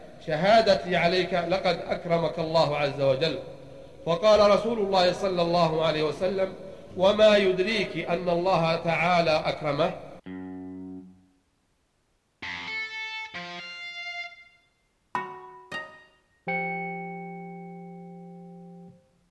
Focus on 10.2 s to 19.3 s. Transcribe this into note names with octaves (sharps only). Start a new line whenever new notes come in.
F#2
F2
A4
F3
F5
F#4 B5
D#5 A#5
F3 G4 C5 G5 C#7